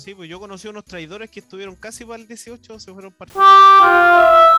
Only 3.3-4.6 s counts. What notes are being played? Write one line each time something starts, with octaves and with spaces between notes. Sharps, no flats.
G4
F4
E5